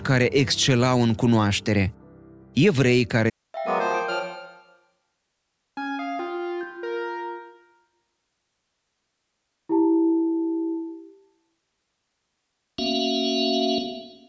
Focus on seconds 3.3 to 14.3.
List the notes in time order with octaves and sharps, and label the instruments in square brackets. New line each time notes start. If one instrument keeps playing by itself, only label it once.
[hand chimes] E5 F5 G5
[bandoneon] F#3 G#3 B3 [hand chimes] A#4 D6 D#6
[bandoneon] F3 C5
[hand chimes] G5 G6 D7
[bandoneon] F3 F6 [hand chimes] C#5
[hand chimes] C#4 F6 [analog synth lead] G#5
[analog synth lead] F5 [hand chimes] D#6
[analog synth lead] F4 [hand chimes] G5
[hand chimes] F4 G6
[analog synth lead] A#4
[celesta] E4 G4 A5
[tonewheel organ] A#3 B3 C#4 F#4 E5 F5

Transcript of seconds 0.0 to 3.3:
care excelau în cunoaștere, evrei care